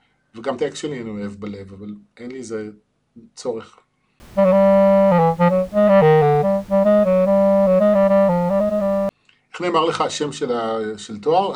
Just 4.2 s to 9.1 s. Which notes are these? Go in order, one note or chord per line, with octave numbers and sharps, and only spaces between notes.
G3
F#3
G3
F3
E3
F3
F#3
G#3
G3
D#3
D3
G3
G3
G#3
F#3
G3
F#3
G#3
G3
G3
F3
G3
G#3
G#3
G3